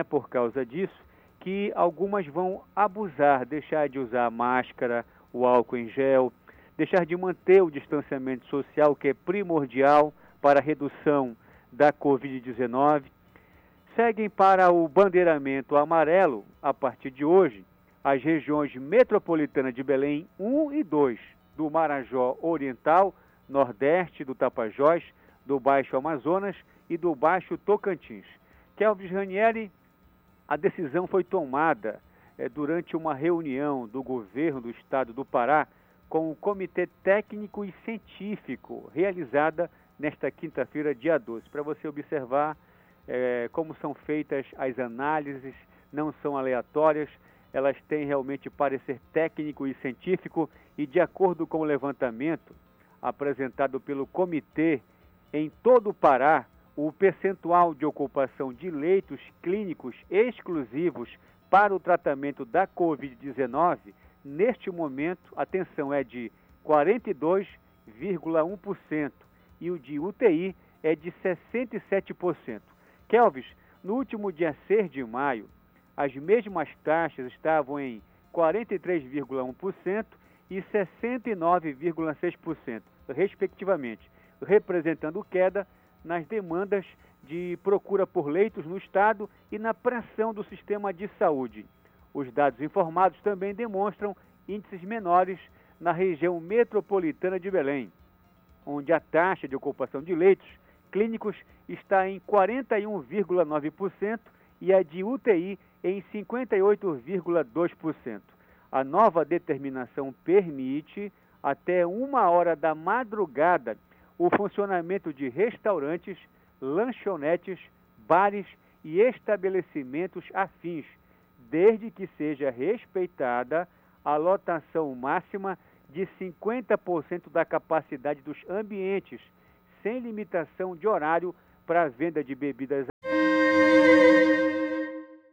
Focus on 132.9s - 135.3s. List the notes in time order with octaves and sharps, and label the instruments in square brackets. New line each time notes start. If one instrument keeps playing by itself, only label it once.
[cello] D#4 C5